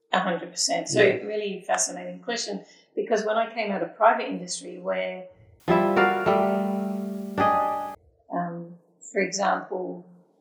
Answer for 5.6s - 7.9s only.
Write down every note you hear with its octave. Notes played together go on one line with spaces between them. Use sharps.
F3 G3 E4 E5
F#4 A#4 D5 F5
G3 A3
D4 G4 G#4 D#5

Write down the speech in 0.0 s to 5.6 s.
A hundred percent. So Yeah. really fascinating question because when I came out of private industry, where,